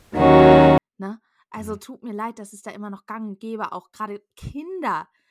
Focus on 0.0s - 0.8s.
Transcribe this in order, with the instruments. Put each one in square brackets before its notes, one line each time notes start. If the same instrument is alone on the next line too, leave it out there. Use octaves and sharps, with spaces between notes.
[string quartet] D#2 D#3 F#3 C#4 F#4